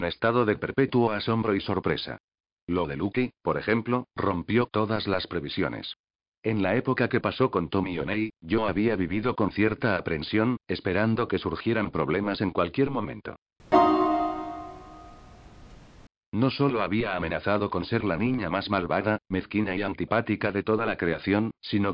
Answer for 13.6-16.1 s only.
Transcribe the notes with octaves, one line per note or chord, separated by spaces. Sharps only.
D#4 F#4 F5 C6 D#6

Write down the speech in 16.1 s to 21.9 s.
No solo había amenazado con ser la niña más malvada, mezquina y antipática de toda la creación, sino